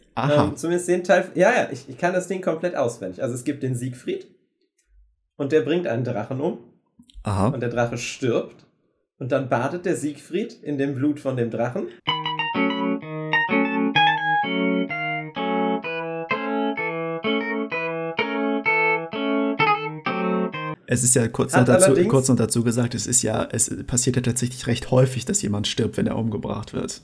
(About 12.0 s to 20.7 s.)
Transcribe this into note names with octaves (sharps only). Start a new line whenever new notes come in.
D#3 B5
B5
A#5
F#3 A3 C#4
B5
D#3
A#5
F#3 A3 C#4
A5
D#3 G#5
A5
G#5
F#3 A3 C#4
D#3 F5
F#3 A3 C#4
E3 B4
A3 C#4 C5
E3 A4
A3 C#4
A#4
E3 B4
A3 C#4 A#4
E3 A4
A3 C#4
D#3 A4
G#4
A4
F#3 A3 C4 G4
D#3 C5